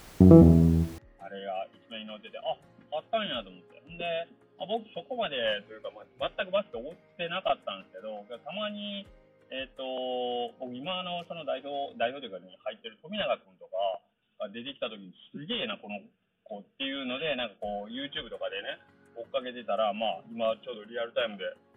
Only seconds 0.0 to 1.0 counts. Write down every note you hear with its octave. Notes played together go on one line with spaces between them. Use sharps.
F#2
E3
E2